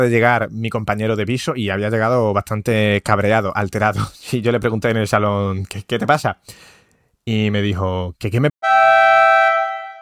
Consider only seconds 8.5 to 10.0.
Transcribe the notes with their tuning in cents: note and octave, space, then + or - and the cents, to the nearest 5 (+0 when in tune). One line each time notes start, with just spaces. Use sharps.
E5 +0 G5 -15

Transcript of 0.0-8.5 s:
de llegar mi compañero de piso y había llegado bastante cabreado, alterado. Y yo le pregunté en el salón, ¿qué, te pasa? Y me dijo, ¿qué qué me